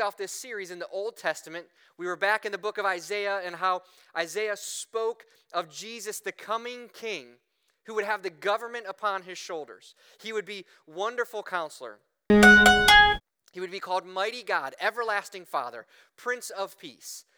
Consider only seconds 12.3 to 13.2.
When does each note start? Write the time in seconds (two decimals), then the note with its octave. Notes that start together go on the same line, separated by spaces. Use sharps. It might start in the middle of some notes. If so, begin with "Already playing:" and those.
Already playing: G#3
12.43 F#5
12.66 F#5
12.88 G#4